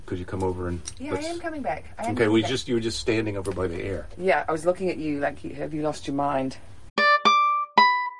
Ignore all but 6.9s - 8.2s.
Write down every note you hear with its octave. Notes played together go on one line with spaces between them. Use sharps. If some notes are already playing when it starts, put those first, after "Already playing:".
D5
D6
B5